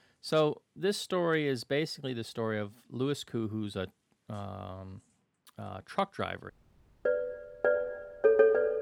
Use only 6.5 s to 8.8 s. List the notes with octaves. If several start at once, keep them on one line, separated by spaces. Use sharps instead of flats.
B4 D5
B4 D5
A4 C#5
A4 C#5
B4 D5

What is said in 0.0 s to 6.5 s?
So this story is basically the story of Louis Koo, who's a um, uh, truck driver.